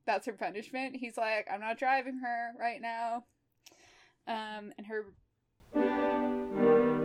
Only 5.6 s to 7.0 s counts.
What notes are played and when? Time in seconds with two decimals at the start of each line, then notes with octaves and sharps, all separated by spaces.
5.74 B3 D4 G4
6.53 D#3 G3 B3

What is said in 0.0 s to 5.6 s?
that's her punishment he's like i'm not driving her right now um and her